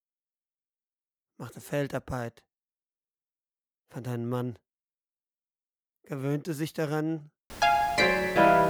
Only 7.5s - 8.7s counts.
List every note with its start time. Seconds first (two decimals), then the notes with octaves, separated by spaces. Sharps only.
7.62 F5 G#5
7.98 F#3 C5 D5 C6 B6 D7
8.36 E3 G3 D#4 B4 E5 F5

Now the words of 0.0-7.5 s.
machte Feldarbeit, fand einen Mann, gewöhnte sich daran,